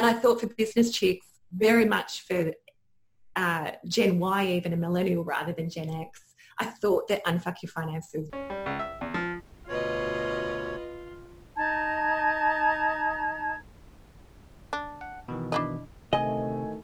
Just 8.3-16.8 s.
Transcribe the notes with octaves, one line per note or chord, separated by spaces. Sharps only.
C#4
G3
C#2
E5
E2
F3
D2 B2 F4 B4 C#5 D#5
D#4 A5 A#5 G#6
D4
F#5
B2 D#3 E3
D4 E4 D#5
D2 C3 D#3 A3 D#5 G#5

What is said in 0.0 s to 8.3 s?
I thought for Business Chicks, very much for uh, Gen Y, even a millennial rather than Gen X, I thought that Unfuck Your Finances